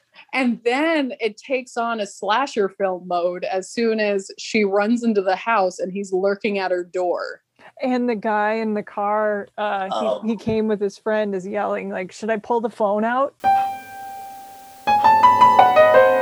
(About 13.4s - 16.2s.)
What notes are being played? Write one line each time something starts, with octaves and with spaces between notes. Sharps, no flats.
G5
G#5
A5
B5
B5
F#5
D#5
C5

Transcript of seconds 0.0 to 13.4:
and then it takes on a slasher film mode as soon as she runs into the house and he's lurking at her door and the guy in the car, uh, Oh. he, he came with his friend, is yelling like, "Should I pull the phone out